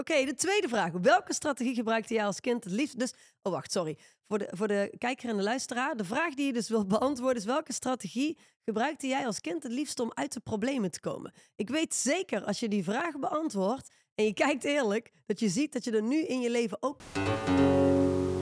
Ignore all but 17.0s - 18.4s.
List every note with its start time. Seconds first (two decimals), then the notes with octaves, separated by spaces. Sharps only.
17.15 G2
17.26 A2
17.36 A2
17.47 F#2
17.57 C#3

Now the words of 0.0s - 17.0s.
Oké, de tweede vraag. Welke strategie gebruikte jij als kind het liefst? Dus, oh wacht, sorry. Voor de, voor de kijker en de luisteraar. De vraag die je dus wilt beantwoorden is... welke strategie gebruikte jij als kind het liefst om uit de problemen te komen? Ik weet zeker, als je die vraag beantwoordt... en je kijkt eerlijk, dat je ziet dat je dat nu in je leven ook